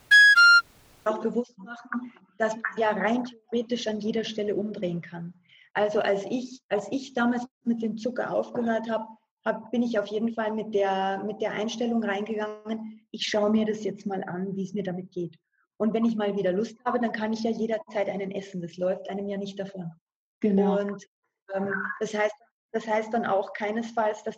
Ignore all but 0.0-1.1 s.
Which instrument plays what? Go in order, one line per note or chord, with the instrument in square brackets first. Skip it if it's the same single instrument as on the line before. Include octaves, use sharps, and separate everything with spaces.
[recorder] G#6
F6